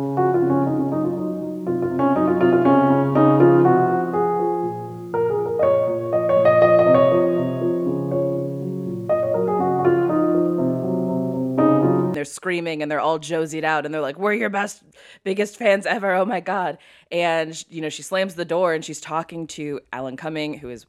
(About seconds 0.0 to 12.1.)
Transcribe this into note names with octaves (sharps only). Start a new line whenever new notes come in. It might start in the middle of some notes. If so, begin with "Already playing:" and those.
Already playing: C#3
F3 F#4
F4
C#3
C#4
C#3 D#4
C#4
F#3 D#4
F4
F#3 D#4
F#3
C3 F4
F4
C3
C#4
F#3 D#4
F4
C3 F4
F4
C#3 C#4
C#3
C#3 D#4
F3 F4
C3 F#4
F3
F3 G#4
F3
A#2
F3
A#2 A#4
G#4
F3
A#4
D#5
A#2 C#5
A#2
F3 D#5
C#5
A#2
D#5
F3 D#5
D#5
C3
C#5
F3
C3
F3
C#3
F3 C#5
C#3
F#3
A#2
A#2 D#5
C#5
F#3 A#4
G#4
C#3 F#4
F#4
F3 F4
F3 D#4
F3
C3
F#3
C3
C3
C#3 D#4
F#3 F4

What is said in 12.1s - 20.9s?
they're screaming and they're all Josied out, and they're like, "We're your best, biggest fans ever! Oh my god!" And you know, she slams the door and she's talking to Alan Cumming, who is